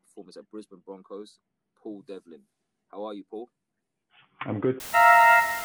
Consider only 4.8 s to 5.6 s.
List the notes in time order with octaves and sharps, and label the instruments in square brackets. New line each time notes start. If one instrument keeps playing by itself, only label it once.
[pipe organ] E5 F5 A#5 E6